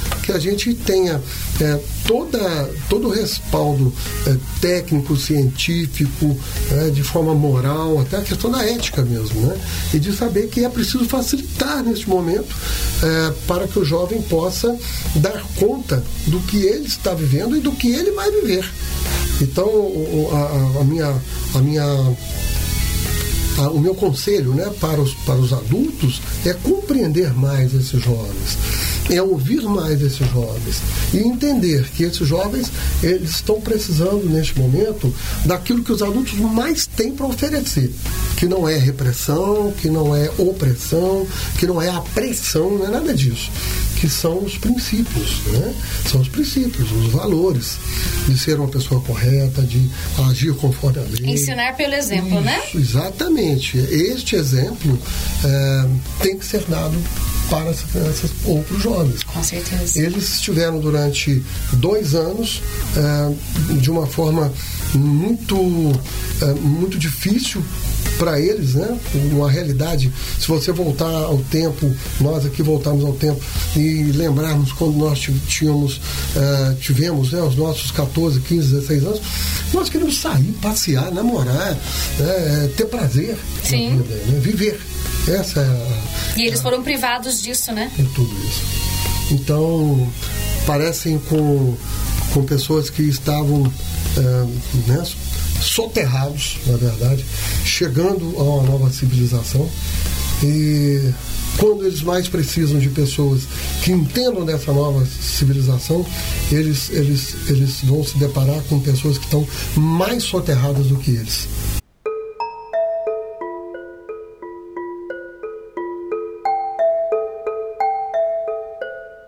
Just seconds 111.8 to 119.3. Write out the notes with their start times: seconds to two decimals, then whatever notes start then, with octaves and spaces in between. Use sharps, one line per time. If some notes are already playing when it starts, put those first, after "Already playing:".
112.06 A4
112.40 A#5
112.73 E5
113.07 A4
113.41 F4
113.74 C5
114.09 A4
114.42 F4
114.77 F4
115.10 C5
115.43 A4
115.77 F4
116.12 A4
116.45 G5
116.79 E5
117.12 A4
117.47 A4
117.80 G5
118.14 E5
118.48 A4
118.82 C5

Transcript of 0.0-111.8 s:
que a gente tenha é, toda, todo o respaldo é, técnico, científico, é, de forma moral, até a questão da ética mesmo, né? E de saber que é preciso facilitar neste momento é, para que o jovem possa dar conta do que ele está vivendo e do que ele vai viver. Então, a- a minha, a minha o meu conselho né, para, os, para os adultos é compreender mais esses jovens, é ouvir mais esses jovens. E entender que esses jovens eles estão precisando neste momento daquilo que os adultos mais têm para oferecer, que não é repressão, que não é opressão, que não é a pressão, não é nada disso, que são os princípios, né? São os princípios, os valores de ser uma pessoa correta, de agir conforme a lei. Ensinar pelo exemplo, né? Isso, Exatamente. Este exemplo eh, tem que ser dado para essas crianças ou para os jovens. Com certeza. Eles estiveram durante dois anos eh, de uma forma muito, eh, muito difícil para eles, né? Uma realidade. Se você voltar ao tempo, nós aqui voltarmos ao tempo e lembrarmos quando nós tínhamos, eh, tivemos né, os nossos 14, 15, 16 anos, nós queríamos sair, passear, namorar, né, ter prazer Sim. vida, né? viver. Essa é a, E eles foram privados disso, né? em tudo isso. Então, parecem com, com pessoas que estavam eh, né, soterrados, na verdade, chegando a uma nova civilização. E quando eles mais precisam de pessoas que entendam dessa nova civilização, eles, eles, eles vão se deparar com pessoas que estão mais soterradas do que eles.